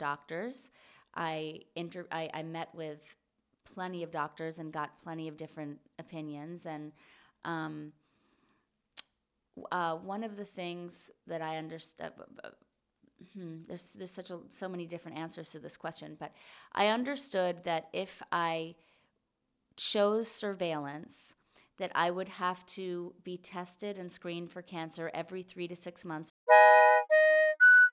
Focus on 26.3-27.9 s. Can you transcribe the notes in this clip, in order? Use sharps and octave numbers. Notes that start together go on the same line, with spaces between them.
B4 D#5 G#5
D#5
F#6